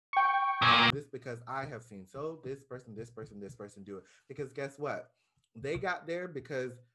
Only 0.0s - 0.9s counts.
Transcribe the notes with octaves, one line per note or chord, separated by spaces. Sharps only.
G5 C#6
A#2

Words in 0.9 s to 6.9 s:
this because I have seen so this person, this person, this person do it. Because guess what? They got there because